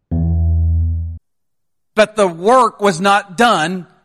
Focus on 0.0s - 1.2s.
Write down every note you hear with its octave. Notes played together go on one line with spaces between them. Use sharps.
E2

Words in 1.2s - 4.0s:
But the work was not done